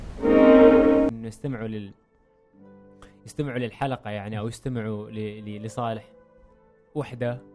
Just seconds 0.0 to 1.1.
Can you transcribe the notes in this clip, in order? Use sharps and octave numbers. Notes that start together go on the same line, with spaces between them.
G#3 A#3 C4 C#4 D#4 A#4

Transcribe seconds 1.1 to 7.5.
إنه يستمعوا لل يستمعوا للحلقة يعني أو يستمعوا ل... ل... لصالح وحدة